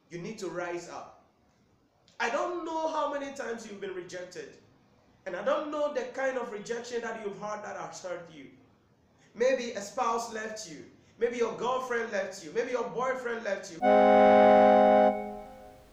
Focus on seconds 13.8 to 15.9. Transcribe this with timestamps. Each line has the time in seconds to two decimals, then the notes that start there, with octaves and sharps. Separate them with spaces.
13.83 G#3 C4 F#5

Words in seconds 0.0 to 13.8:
You need to rise up. I don't know how many times you've been rejected. And I don't know the kind of rejection that you've had that has hurt you. Maybe a spouse left you. Maybe your girlfriend left you. Maybe your boyfriend left you.